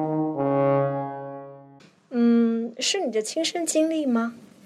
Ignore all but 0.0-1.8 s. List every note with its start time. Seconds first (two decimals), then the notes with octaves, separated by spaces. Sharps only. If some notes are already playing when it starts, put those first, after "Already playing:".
Already playing: D#3
0.36 C#3